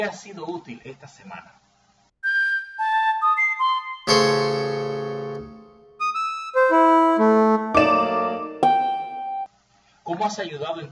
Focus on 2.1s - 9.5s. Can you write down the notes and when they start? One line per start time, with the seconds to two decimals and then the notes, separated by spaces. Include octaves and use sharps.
2.24 G6
2.79 A5
3.22 D#6
3.37 C7
3.59 C6
4.07 A1 C#3 A4 C5 C#5 C6
6.00 D#6
6.15 E6
6.55 C5
6.71 E4
7.19 A3
7.74 F#3 A3 A#3 D#4 D5 D6 E7
8.63 G5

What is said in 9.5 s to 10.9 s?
¿Cómo has ayudado en